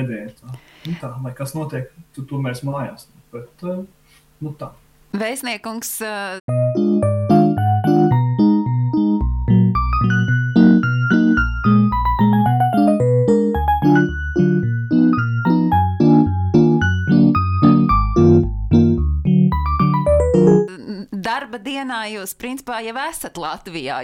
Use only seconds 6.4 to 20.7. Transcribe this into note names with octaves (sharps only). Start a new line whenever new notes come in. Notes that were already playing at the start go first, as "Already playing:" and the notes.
B2 D#5
G#3 D4 F4
G#2 D5
D#3 G#3 D4 F4 F5
G#2 F#5
D#3 G#3 D4 F4 F#5
B2 A#5
G#3 D#4
B2
G#3 D#4
B1
A#2 F#3
B1 D6
D#6
A#2 F#3
F#6
B2
F#3 A#3 D#4
B2 F6
F#3 A#3 D#4 F#6
A#1 F6
A#2 G#3 D#6
A#1 B5
B5
A#2 G#3 A#5
G#5
B2 F#5
F#5
G#3 D4 F5
D#5
B2 B4
G#3 D4 A#4
D2 G#5
G#5
D3 F#3 D4 F4 G#5
F#6
D2
D3 F#3 D4 F4
A#2
F3 B3 D#4
D#6
A#2 F6
F3 B3 D#4 A#5
F#2 G#5
D#3 A#3 D4 F4
F#2
D#3 A#3 D4 F4
F#2 F#6
D3 F#3 A#3 D4
F#2 D#6
D3 F#3 A#3 D4
G#1 D6
F#2 D#3 A#3 F4
G#1
F#2 D#3 A#3 F4
D2
D3 F#3
D2 B5
D6
D3 F#3 D6
B5
D#2 D5
B4
D#3 F#3 D4 F4 A#4
G#4